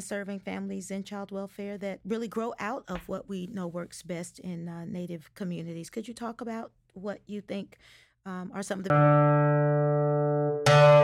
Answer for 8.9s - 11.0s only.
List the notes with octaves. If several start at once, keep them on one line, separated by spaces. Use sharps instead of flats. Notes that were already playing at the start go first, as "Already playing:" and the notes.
Already playing: D3
D3